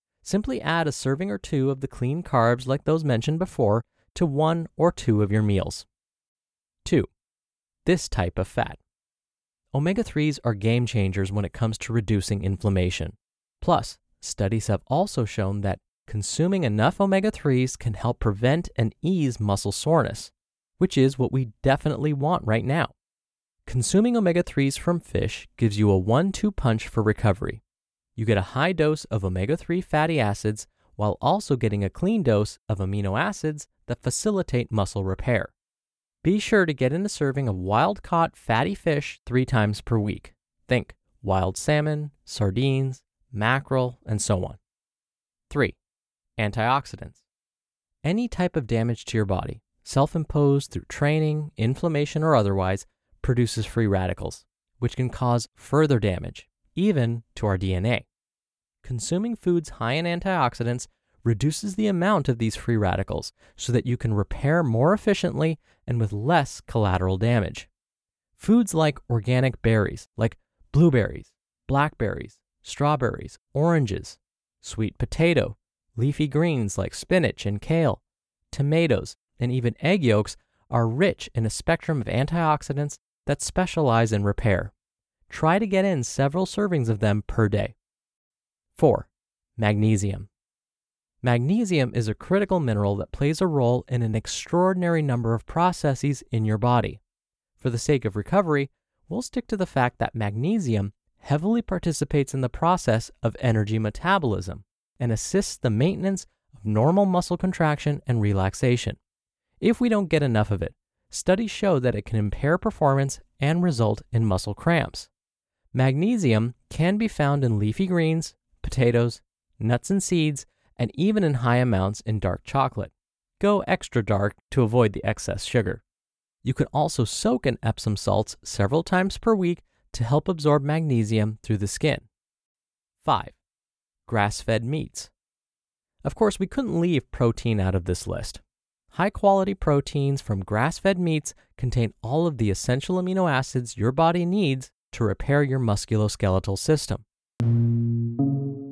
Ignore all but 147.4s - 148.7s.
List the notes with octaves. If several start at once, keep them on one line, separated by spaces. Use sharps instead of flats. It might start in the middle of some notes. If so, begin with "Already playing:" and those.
Already playing: A#2
C#3